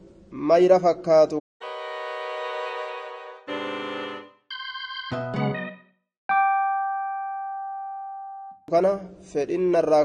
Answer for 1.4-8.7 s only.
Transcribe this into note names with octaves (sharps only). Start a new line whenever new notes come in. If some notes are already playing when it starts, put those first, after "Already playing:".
G4 A#4 B4 C#5 D#5 F#5
G#2 C3 B3 C4 D4
C6 G6
B2 B3 E5
C#3 F#3 G#3 B3 F#5
D#5
G5 D6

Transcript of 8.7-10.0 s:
kana fedhinna irraa